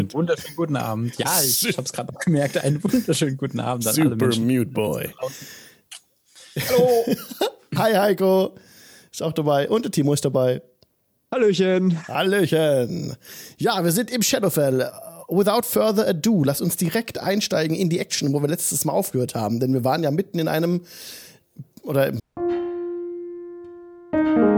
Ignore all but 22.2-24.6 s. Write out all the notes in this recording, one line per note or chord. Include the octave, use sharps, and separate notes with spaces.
F4
D#4
A#3
G#3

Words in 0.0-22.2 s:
Einen wunderschönen guten Abend. Ja, ich, ich habe es gerade gemerkt. Einen wunderschönen guten Abend an Super alle Menschen. Mute Boy. Hallo. Hi Heiko. Ist auch dabei. Und der Timo ist dabei. Hallöchen. Hallöchen. Ja, wir sind im Shadowfell without further ado, lass uns direkt einsteigen in die Action, wo wir letztes Mal aufgehört haben. Denn wir waren ja mitten in einem, oder